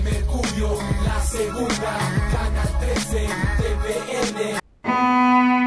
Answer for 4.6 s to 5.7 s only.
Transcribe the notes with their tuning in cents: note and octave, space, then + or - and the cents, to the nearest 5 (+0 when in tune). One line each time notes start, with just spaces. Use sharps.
B3 +20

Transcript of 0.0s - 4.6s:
Mercurio, la segunda 13, TVN,